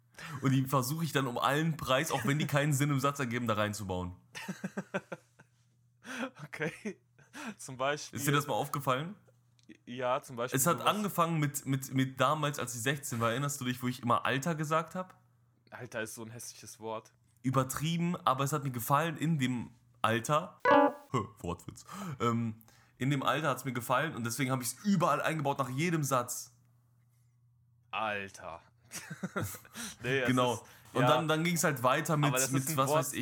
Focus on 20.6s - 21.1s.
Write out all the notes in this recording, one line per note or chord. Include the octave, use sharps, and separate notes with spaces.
C#4 D4 B4 C#5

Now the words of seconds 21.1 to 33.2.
Hö, Wortwitz. Ähm, in dem Alter hat es mir gefallen und deswegen habe ich es überall eingebaut, nach jedem Satz. Alter. nee, genau. Ist, und ja, dann, dann ging es halt weiter mit, mit was Wort, weiß ich